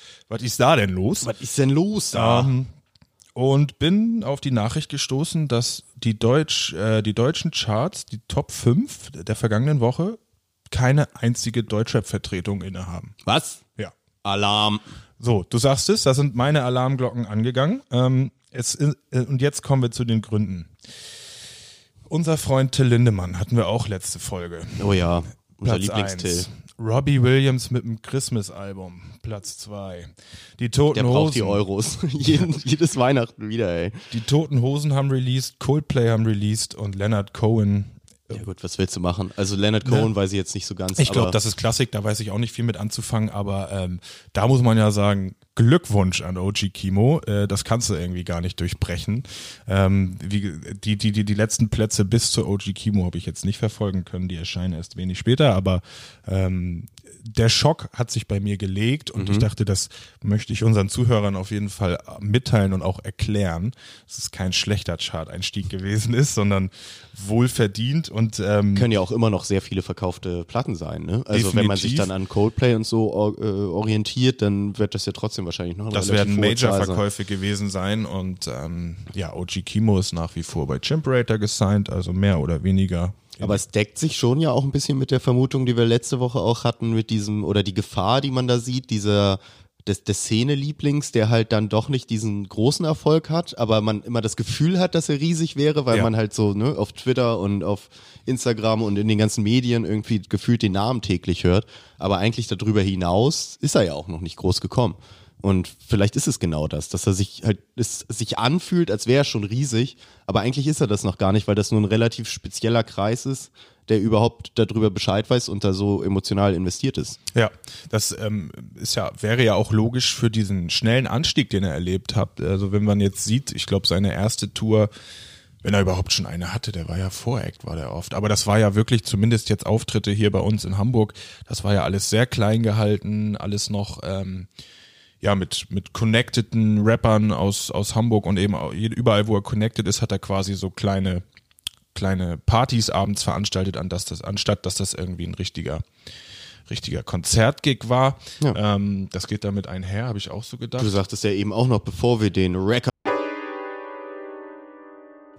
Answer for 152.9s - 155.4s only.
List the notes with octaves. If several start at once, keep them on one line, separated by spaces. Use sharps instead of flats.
D4 D#4 G4 G#4 B4 C#5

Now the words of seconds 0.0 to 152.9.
Was ist da denn los? Was ist denn los da? Ähm, und bin auf die Nachricht gestoßen, dass die, Deutsch, äh, die deutschen Charts, die Top 5 der vergangenen Woche, keine einzige Deutschrap-Vertretung innehaben. Was? Ja. Alarm. So, du sagst es, da sind meine Alarmglocken angegangen. Ähm, es, äh, und jetzt kommen wir zu den Gründen. Unser Freund Till Lindemann hatten wir auch letzte Folge. Oh ja, unser Lieblingstill. Robbie Williams mit dem Christmas-Album, Platz 2. Die Toten Der Hosen. braucht die Euros. Jeden, jedes Weihnachten wieder, ey. Die Toten Hosen haben released, Coldplay haben released und Leonard Cohen. Ja gut, was willst du machen? Also Leonard Cohen weiß ich jetzt nicht so ganz. Ich glaube, das ist Klassik, da weiß ich auch nicht viel mit anzufangen, aber ähm, da muss man ja sagen, Glückwunsch an OG Kimo, äh, das kannst du irgendwie gar nicht durchbrechen. Ähm, wie, die, die, die, die letzten Plätze bis zur OG Kimo habe ich jetzt nicht verfolgen können, die erscheinen erst wenig später, aber ähm, der Schock hat sich bei mir gelegt und ich dachte, das möchte ich unseren Zuhörern auf jeden Fall mitteilen und auch erklären, dass es kein schlechter Chart-Einstieg gewesen ist, sondern wohlverdient und ähm, können ja auch immer noch sehr viele verkaufte Platten sein. Ne? Also wenn man sich Definitiv. dann an Coldplay und so äh, orientiert, dann wird das ja trotzdem wahrscheinlich noch eine Das werden. Major-Verkäufe gewesen sein und ähm, ja, OG Kimo ist nach wie vor bei Chimperator gesigned, also mehr oder weniger. Aber es deckt sich schon ja auch ein bisschen mit der Vermutung, die wir letzte Woche auch hatten, mit diesem, oder die Gefahr, die man da sieht, dieser des, des Szene-Lieblings, der halt dann doch nicht diesen großen Erfolg hat, aber man immer das Gefühl hat, dass er riesig wäre, weil Ja. man halt so ne, auf Twitter und auf Instagram und in den ganzen Medien irgendwie gefühlt den Namen täglich hört. Aber eigentlich darüber hinaus ist er ja auch noch nicht groß gekommen. Und vielleicht ist es genau das, dass er sich halt, es sich anfühlt, als wäre er schon riesig, aber eigentlich ist er das noch gar nicht, weil das nur ein relativ spezieller Kreis ist, der überhaupt darüber Bescheid weiß und da so emotional investiert ist. Ja, das ähm, ist ja, wäre ja auch logisch für diesen schnellen Anstieg, den er erlebt hat. Also wenn man jetzt sieht, ich glaube, seine erste Tour, wenn er überhaupt schon eine hatte, der war ja Voreact, war der oft. Aber das war ja wirklich, zumindest jetzt Auftritte hier bei uns in Hamburg, das war ja alles sehr klein gehalten, alles noch, ähm, ja, mit, mit connecteden Rappern aus, aus Hamburg und eben überall, wo er connected ist, hat er quasi so kleine, kleine Partys abends veranstaltet, an das, das, anstatt dass das irgendwie ein richtiger, richtiger Konzertgig war. Ja. Ähm, das geht damit einher, habe ich auch so gedacht. Du sagtest ja eben auch noch, bevor wir den